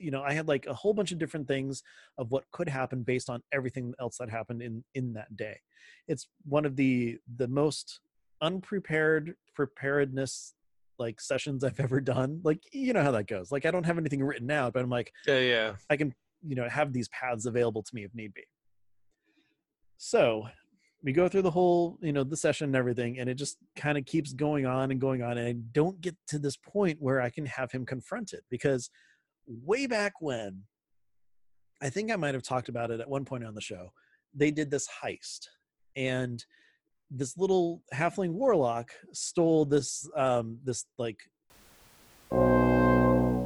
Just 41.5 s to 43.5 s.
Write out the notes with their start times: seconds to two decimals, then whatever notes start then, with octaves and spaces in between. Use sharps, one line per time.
42.32 B1 C5